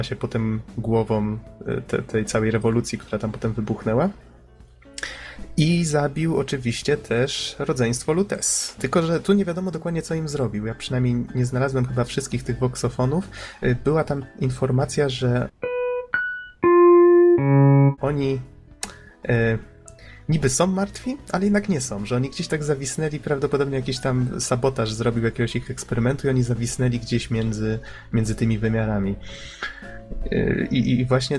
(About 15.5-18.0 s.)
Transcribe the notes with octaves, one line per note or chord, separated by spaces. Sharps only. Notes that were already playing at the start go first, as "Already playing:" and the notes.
B4
F#6
F4
C#3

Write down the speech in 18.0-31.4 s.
oni e, niby są martwi, ale jednak nie są, że oni gdzieś tak zawisnęli, prawdopodobnie jakiś tam sabotaż zrobił jakiegoś ich eksperymentu i oni zawisnęli gdzieś między, między tymi wymiarami. Y, I, I, właśnie